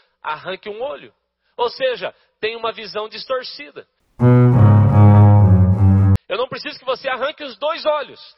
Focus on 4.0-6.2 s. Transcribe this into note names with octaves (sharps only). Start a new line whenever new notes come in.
B2
G#2 C#3
G#2
F#2
G2